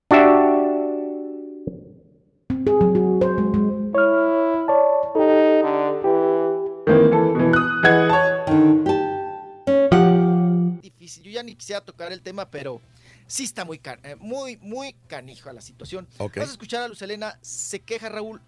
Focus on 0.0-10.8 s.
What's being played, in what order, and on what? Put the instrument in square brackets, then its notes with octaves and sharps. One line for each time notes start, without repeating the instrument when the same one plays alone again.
[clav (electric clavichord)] D4 F#4 G4 E5
[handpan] C4
G#4
F#3
F#4
C5
G#3
G#3
[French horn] E4 [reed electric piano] C#5 F6
[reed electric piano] C#5 D5 A5
[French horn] D#4 [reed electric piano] G4 A4
[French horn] D3
[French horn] E3 [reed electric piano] G4
[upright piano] D#3 E3 A#3 C4
E3 A4
B2 E3
D#6 F#6
E3 G#4 D#5 F#5 G#6
C#5 A5
[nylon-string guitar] D3 D#3
G4 A5
C#4
[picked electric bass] F3 [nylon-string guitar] G4 F#5